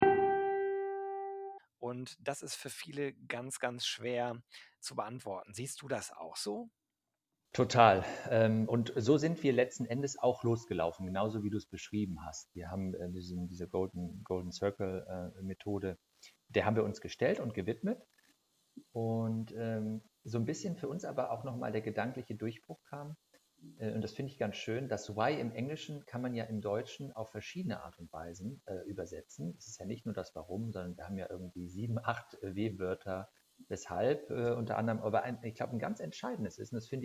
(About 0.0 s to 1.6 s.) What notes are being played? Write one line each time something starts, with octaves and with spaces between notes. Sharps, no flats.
G4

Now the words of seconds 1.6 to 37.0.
und das ist für viele ganz, ganz schwer zu beantworten. Siehst du das auch so? Total. Ähm, und so sind wir letzten Endes auch losgelaufen, genauso wie du es beschrieben hast. Wir haben äh, diesen, diese Golden, Golden Circle äh, Methode, der haben wir uns gestellt und gewidmet. Und ähm, so ein bisschen für uns aber auch nochmal der gedankliche Durchbruch kam, und das finde ich ganz schön, das Why im Englischen kann man ja im Deutschen auf verschiedene Art und Weisen äh, übersetzen. Es ist ja nicht nur das Warum, sondern wir haben ja irgendwie sieben, acht äh, W-Wörter, weshalb äh, unter anderem, aber ein, ich glaube, ein ganz entscheidendes ist, und das finde